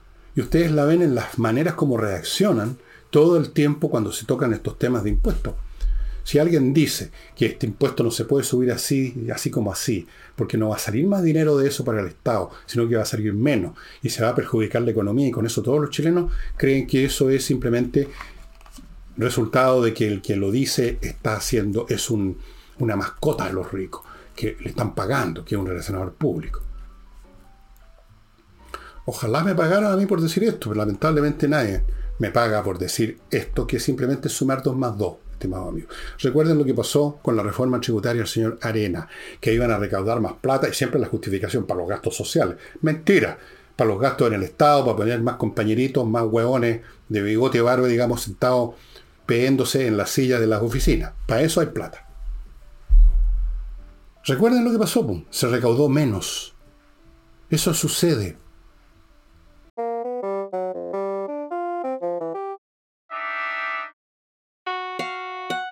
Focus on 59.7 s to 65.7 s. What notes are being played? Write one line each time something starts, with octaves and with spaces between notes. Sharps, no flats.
A#3
B3
G3
F#3
F2
G3
D4
F4
C4
F3
E3
G4
D4 D#4 G4 E5
F#4
F#4 F5
F#5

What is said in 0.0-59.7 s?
Y ustedes la ven en las maneras como reaccionan todo el tiempo cuando se tocan estos temas de impuestos. Si alguien dice que este impuesto no se puede subir así, así como así, porque no va a salir más dinero de eso para el Estado, sino que va a salir menos y se va a perjudicar la economía y con eso todos los chilenos creen que eso es simplemente resultado de que el que lo dice está haciendo, es una mascota de los ricos, que le están pagando, que es un relacionador público. Ojalá me pagaran a mí por decir esto, pero lamentablemente nadie me paga por decir esto, que es simplemente sumar dos más dos estimado amigo. Recuerden lo que pasó con la reforma tributaria del señor Arena, que iban a recaudar más plata y siempre la justificación para los gastos sociales. Mentira, para los gastos en el Estado, para poner más compañeritos, más hueones de bigote barba, digamos, sentados peéndose en la silla de las oficinas. Para eso hay plata. Recuerden lo que pasó, se recaudó menos. Eso sucede.